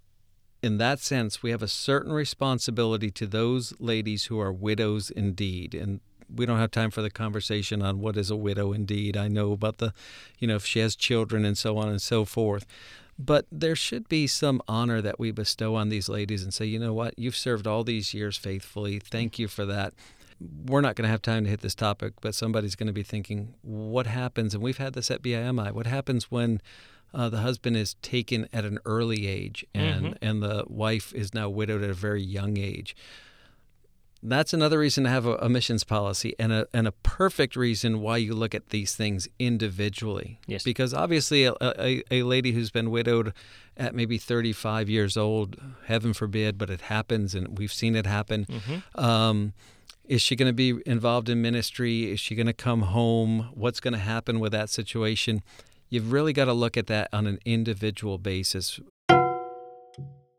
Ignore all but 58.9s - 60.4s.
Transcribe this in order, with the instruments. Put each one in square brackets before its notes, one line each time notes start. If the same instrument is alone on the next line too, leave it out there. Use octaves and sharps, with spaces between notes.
[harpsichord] F4 [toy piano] F#4 B4 F#5